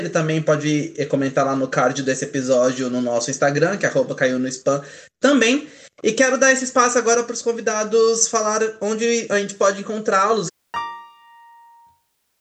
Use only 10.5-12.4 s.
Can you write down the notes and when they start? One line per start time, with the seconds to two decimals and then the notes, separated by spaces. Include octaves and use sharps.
10.74 A#5 D6